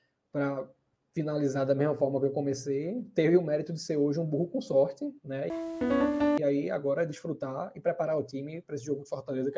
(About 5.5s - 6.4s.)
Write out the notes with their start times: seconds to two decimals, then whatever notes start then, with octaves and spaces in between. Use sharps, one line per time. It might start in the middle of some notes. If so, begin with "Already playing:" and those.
Already playing: E4
5.81 B3
5.90 C#4
6.00 D4
6.20 D4